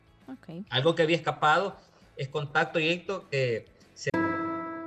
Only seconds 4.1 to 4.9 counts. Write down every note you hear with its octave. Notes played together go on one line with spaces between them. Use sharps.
E4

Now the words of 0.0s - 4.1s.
Algo que había escapado es contacto directo que se